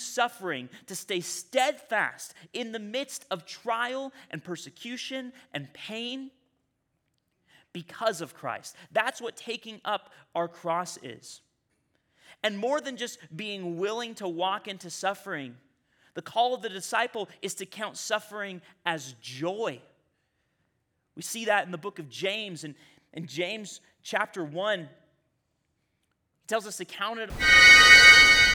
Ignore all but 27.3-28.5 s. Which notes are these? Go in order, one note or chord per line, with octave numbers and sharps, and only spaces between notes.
D#6 F#6 G6 A#6 B6 C#7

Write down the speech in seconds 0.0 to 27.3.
suffering, to stay steadfast in the midst of trial and persecution and pain because of Christ. That's what taking up our cross is. And more than just being willing to walk into suffering, the call of the disciple is to count suffering as joy. We see that in the book of James. And in James chapter 1, he tells us to count it